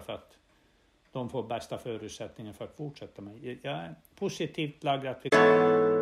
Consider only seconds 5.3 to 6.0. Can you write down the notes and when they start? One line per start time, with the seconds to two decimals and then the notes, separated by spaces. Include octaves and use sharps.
5.32 G#2 E3 B3 A4 C#5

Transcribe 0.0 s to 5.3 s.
för att de får bästa förutsättningar för att fortsätta med. Jag är positivt lagd att vi